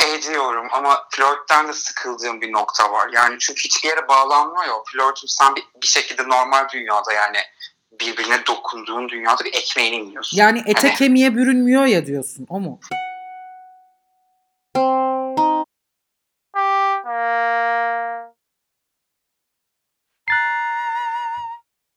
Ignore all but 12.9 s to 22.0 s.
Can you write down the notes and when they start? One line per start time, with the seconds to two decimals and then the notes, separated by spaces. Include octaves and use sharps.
12.91 F#5
14.75 C4
15.37 D#4
16.56 G4
17.06 A#3
20.28 A#5 F#6 A6 C7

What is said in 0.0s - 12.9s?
Ediyorum ama flörtten de sıkıldığım bir nokta var. Yani çünkü hiçbir yere bağlanmıyor. Flörtün sen bir, bir şekilde normal dünyada yani birbirine dokunduğun dünyada bir ekmeğini yiyorsun. Yani ete Hani- kemiğe bürünmüyor ya diyorsun o mu?